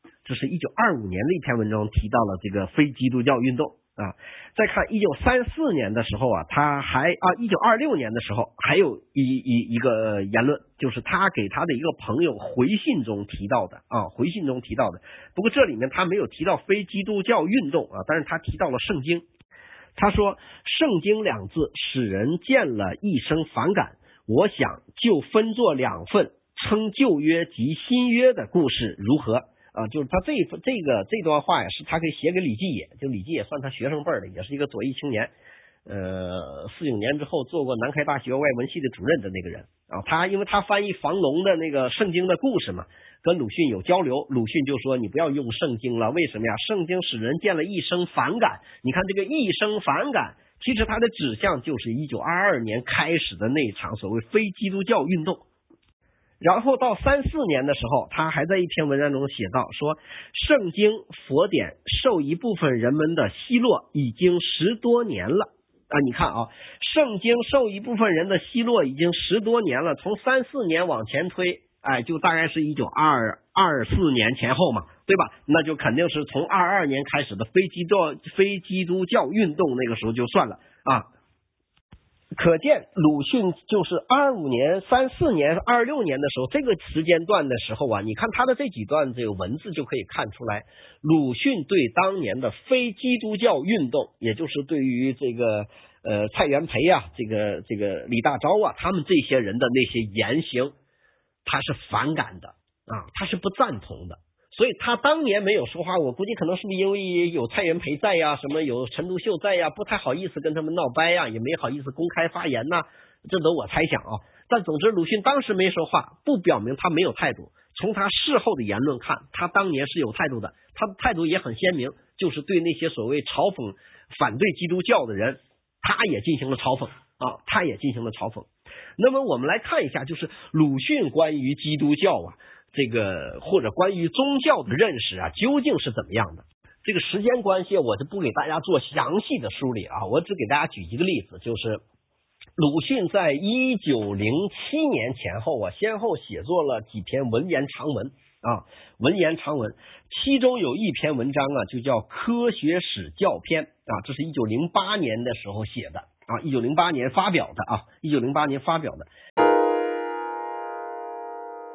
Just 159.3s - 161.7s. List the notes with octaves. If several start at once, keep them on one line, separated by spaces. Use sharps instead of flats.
D#4 F4 G#4 A#4 B4